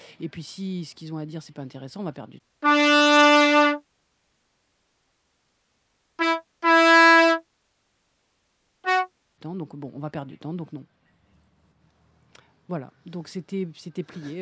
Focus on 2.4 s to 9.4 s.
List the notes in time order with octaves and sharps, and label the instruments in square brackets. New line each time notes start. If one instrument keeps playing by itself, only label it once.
[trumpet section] D4
E4
E4
F#4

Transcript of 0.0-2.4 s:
Et puis, si ce qu'ils ont à dire c'est pas intéressant, on va perdre du